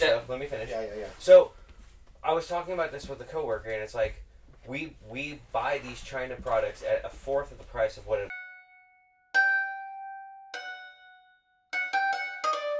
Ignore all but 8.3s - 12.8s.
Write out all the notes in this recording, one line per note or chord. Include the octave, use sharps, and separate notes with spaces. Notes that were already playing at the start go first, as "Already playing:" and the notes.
Already playing: F#5
G5
F#5
F#5
G5
F#5
D#5
D5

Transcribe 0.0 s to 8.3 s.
Though. Let me finish. Yeah, yeah, yeah. So, I was talking about this with a coworker, and it's like we we buy these China products at a fourth of the price of what it